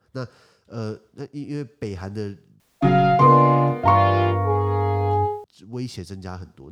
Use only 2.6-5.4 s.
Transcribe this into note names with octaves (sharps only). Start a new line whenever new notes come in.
D#1 C#3 F#3 F5
C#3 G#3 A#3 B3 D4 F4 C6
G2 E3 G3 F4 F5 A#5 C#6
G#4